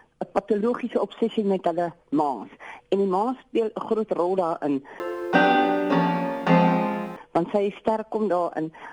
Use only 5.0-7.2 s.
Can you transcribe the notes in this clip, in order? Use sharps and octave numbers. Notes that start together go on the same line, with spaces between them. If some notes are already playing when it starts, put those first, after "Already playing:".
Already playing: F4 A4 C5
F#3 B3 D4 G4
F3 A#3 C#4
F3 G#3 C4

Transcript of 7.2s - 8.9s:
want sy is sterk om daarin.